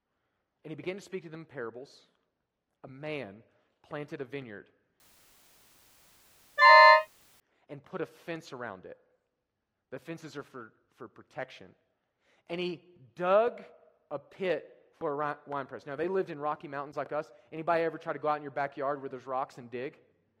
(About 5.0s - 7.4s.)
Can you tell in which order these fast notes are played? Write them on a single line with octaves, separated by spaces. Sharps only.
D5 C6 A#5 D#5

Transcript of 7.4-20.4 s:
and put a fence around it. The fences are for, for protection. And he dug a pit for a wine press. Now, they lived in rocky mountains like us. Anybody ever try to go out in your backyard where there's rocks and dig?